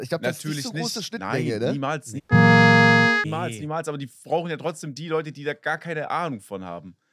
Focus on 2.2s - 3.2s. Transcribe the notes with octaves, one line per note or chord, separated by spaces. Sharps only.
A#2 E3 F#3 A#3 G#4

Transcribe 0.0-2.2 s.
Ich glaube, das ist Natürlich nicht so nicht. große Schnittmenge, Nein, ne? niemals, Nee.